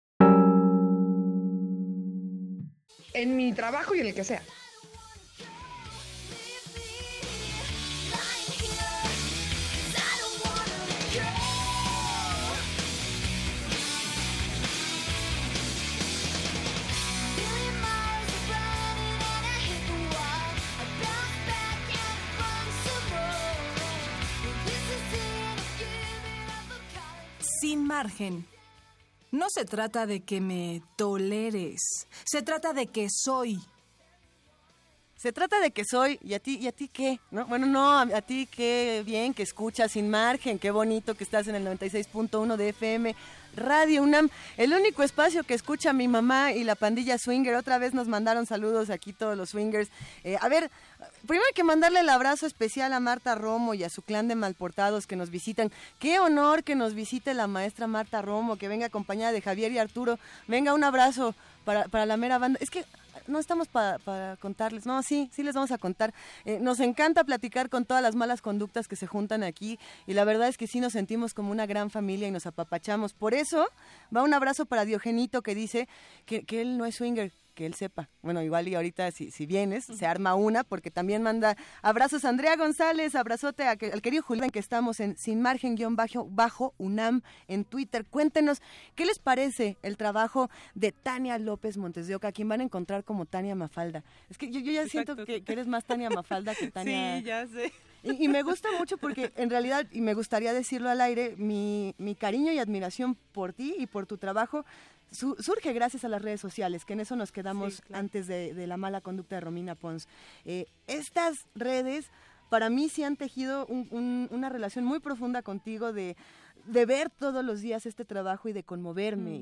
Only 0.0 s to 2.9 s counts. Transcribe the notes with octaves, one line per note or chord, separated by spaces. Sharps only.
F#3 G3 C#4 A#4 G#5 E6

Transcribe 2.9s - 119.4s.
En mi trabajo y en el que sea. Margen. No se trata de que me toleres, se trata de que soy. Se trata de que soy, ¿y a ti, y a ti qué? ¿No? Bueno, no, a, ti qué bien que escuchas sin margen, qué bonito que estás en el 96.1 de FM Radio UNAM, el único espacio que escucha mi mamá y la pandilla swinger. Otra vez nos mandaron saludos aquí todos los swingers. Eh, a ver, primero hay que mandarle el abrazo especial a Marta Romo y a su clan de malportados que nos visitan. Qué honor que nos visite la maestra Marta Romo, que venga acompañada de Javier y Arturo. Venga, un abrazo para, para la mera banda. Es que no estamos para contarles, no, sí, sí les vamos a contar. Eh, nos encanta platicar con todas las malas conductas que se juntan aquí y la verdad es que sí nos sentimos como una gran familia y nos apapachamos. Por eso va un abrazo para Diogenito que dice que, que él no es swinger, que él sepa. Bueno, igual y ahorita si, si vienes, se arma una, porque también manda abrazos a Andrea González, abrazote a, al querido Julián, que estamos en Sin Margen guion bajo, bajo UNAM en Twitter. Cuéntenos, ¿qué les parece el trabajo de Tania López Montes de Oca, quien van a encontrar como Tania Mafalda? Es que yo, yo ya siento que, que, eres más Tania Mafalda que Tania... Sí, ya sé. Y, y, me gusta mucho porque en realidad, y me gustaría decirlo al aire, mi, mi cariño y admiración por ti y por tu trabajo su, surge gracias a las redes sociales, que en eso nos quedamos sí, claro. antes de, de, la mala conducta de Romina Pons. Eh, estas redes para mí sí han tejido un, un, una relación muy profunda contigo de, de, ver todos los días este trabajo y de conmoverme mm.